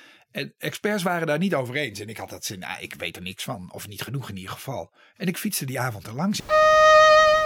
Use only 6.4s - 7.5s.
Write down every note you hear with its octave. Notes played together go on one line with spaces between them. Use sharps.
D#5